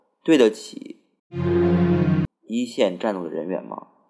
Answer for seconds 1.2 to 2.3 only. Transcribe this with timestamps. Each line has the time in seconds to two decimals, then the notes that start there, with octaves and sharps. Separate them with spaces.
1.30 F#2 C#3 F3 F4
1.58 F#2 C#3 F3 F4
1.86 F#2 D#3 D#4